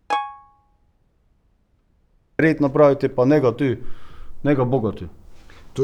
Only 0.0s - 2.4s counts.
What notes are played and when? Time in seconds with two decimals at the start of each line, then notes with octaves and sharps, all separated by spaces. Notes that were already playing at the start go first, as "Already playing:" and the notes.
0.10 G#5 C#6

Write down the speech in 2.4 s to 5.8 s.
red napraviti, pa ne ga ti, ne ga bogati. To